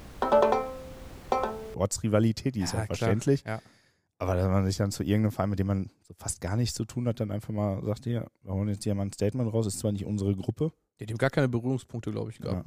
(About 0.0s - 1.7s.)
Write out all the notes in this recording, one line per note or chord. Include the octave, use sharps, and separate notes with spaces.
C4 E4
A3 D4
A3 D4
C4
C4
A3